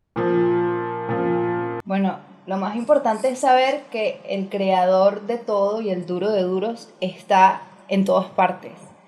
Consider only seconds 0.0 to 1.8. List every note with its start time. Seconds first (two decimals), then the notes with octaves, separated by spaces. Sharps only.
0.16 A#2 F3
1.09 A#2 F3